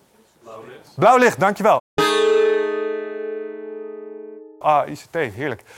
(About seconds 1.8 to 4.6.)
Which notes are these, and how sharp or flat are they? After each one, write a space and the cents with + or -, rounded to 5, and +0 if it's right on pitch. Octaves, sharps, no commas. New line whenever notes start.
A3 -5 D#4 +0 G#4 +0